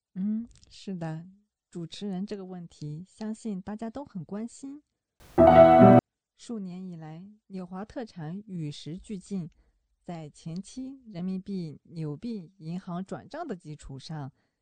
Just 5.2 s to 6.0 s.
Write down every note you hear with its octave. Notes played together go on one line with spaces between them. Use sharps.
E2 E5
F#5
E5
B2 G3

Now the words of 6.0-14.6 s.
数年以来，纽华特产与时俱进，在前期人民币纽币银行转账的基础上，